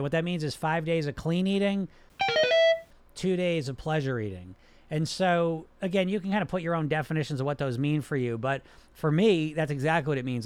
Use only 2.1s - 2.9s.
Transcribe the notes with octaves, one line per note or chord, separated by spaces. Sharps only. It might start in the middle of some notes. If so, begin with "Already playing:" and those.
G5
A#4
D#5
B4
E5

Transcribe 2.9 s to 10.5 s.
2 days of pleasure eating. And so again, you can kind of put your own definitions of what those mean for you, but for me, that's exactly what it means.